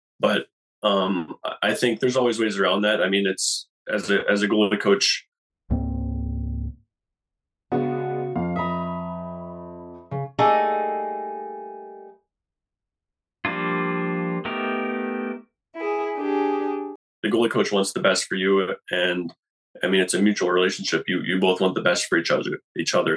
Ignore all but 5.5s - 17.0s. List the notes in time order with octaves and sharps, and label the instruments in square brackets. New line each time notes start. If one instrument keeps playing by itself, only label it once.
[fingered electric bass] C#2 G#2 A#3 C4
[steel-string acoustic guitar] C#3 F#4 [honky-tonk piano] G#3 B3 D4
[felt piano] F2 [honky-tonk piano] F5
[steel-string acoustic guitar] E5 A#5 [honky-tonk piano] B5 D#6
[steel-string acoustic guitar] C#3
[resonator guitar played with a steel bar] G3 A3 A#3 D#4 G#4 A4
[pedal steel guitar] F3 G3 A#3 D4 F4
A3 B3 D#4 G4 A#4
[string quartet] E4 G#4
D4 G4 G#4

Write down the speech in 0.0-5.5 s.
but um, I think there's always ways around that. I mean, it's as a as a goalie coach,